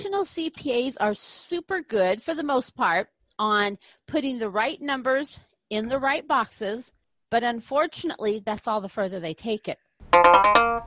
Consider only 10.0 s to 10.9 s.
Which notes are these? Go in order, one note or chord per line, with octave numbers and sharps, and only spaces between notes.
F3
F3
G3
G#3
A#3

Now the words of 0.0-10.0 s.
Conventional CPAs are super good for the most part on putting the right numbers in the right boxes, but unfortunately, that's all the further they take it